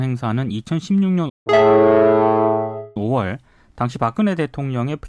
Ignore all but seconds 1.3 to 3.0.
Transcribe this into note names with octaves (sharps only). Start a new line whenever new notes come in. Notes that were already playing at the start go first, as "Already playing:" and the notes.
A2 G#4 E5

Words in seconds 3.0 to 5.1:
5월 당시 박근혜 대통령의